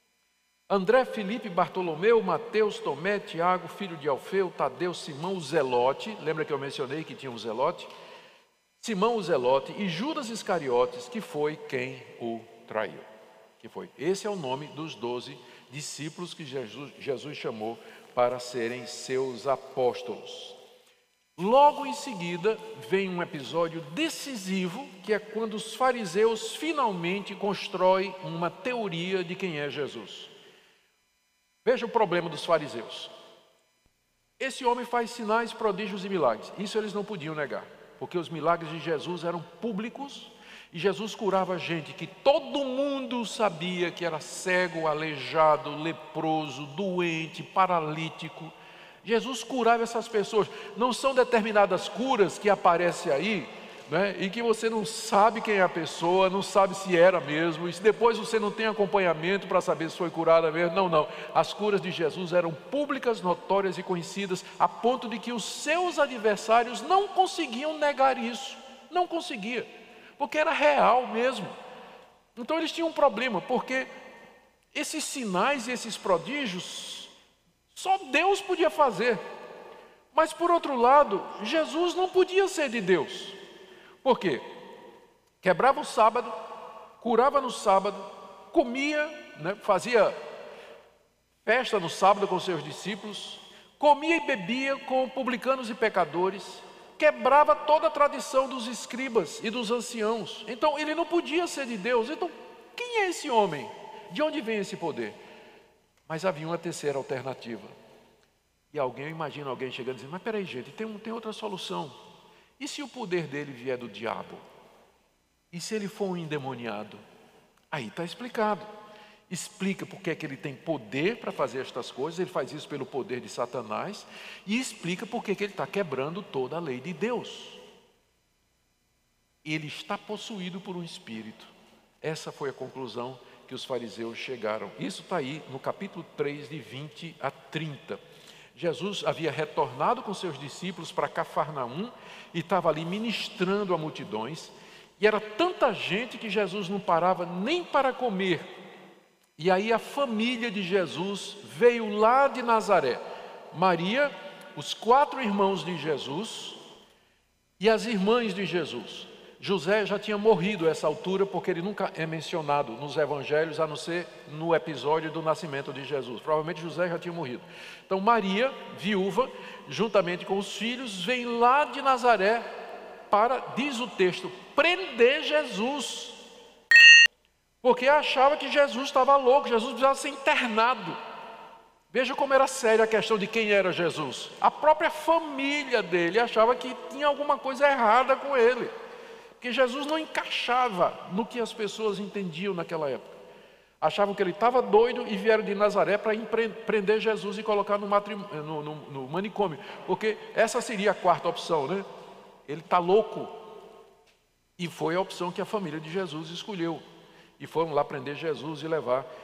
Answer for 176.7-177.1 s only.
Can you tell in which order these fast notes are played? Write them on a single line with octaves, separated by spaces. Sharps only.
A#6 E7 F7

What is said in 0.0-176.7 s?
André, Felipe, Bartolomeu, Mateus, Tomé, Tiago, filho de Alfeu, Tadeu, Simão, Zelote, lembra que eu mencionei que tinha um Zelote? Simão, o Zelote, e Judas Iscariotes, que foi quem o traiu. Que foi. Esse é o nome dos doze discípulos que Jesus, Jesus chamou para serem seus apóstolos. Logo em seguida, vem um episódio decisivo, que é quando os fariseus finalmente constroem uma teoria de quem é Jesus. Veja o problema dos fariseus. Esse homem faz sinais, prodígios e milagres. Isso eles não podiam negar, porque os milagres de Jesus eram públicos e Jesus curava gente que todo mundo sabia que era cego, aleijado, leproso, doente, paralítico. Jesus curava essas pessoas. Não são determinadas curas que aparecem aí, né, e que você não sabe quem é a pessoa, não sabe se era mesmo, e se depois você não tem acompanhamento para saber se foi curada mesmo. Não, não. As curas de Jesus eram públicas, notórias e conhecidas, a ponto de que os seus adversários não conseguiam negar isso. Não conseguia, porque era real mesmo. Então eles tinham um problema, porque esses sinais e esses prodígios só Deus podia fazer. Mas por outro lado, Jesus não podia ser de Deus. Por quê? Quebrava o sábado, curava no sábado, comia, né, fazia festa no sábado com seus discípulos, comia e bebia com publicanos e pecadores, quebrava toda a tradição dos escribas e dos anciãos. Então ele não podia ser de Deus. Então, quem é esse homem? De onde vem esse poder? Mas havia uma terceira alternativa. E alguém, imagina alguém chegando e dizendo, mas peraí gente, tem, tem outra solução. E se o poder dele vier do diabo? E se ele for um endemoniado? Aí está explicado. Explica porque é que ele tem poder para fazer estas coisas, ele faz isso pelo poder de Satanás, e explica porque que ele está quebrando toda a lei de Deus. Ele está possuído por um espírito. Essa foi a conclusão que os fariseus chegaram. Isso está aí no capítulo 3, de 20 a 30. Jesus havia retornado com seus discípulos para Cafarnaum e estava ali ministrando a multidões. E era tanta gente que Jesus não parava nem para comer. E aí a família de Jesus veio lá de Nazaré. Maria, os quatro irmãos de Jesus e as irmãs de Jesus. José já tinha morrido a essa altura, porque ele nunca é mencionado nos evangelhos, a não ser no episódio do nascimento de Jesus. Provavelmente José já tinha morrido. Então, Maria, viúva, juntamente com os filhos, vem lá de Nazaré para, diz o texto, prender Jesus.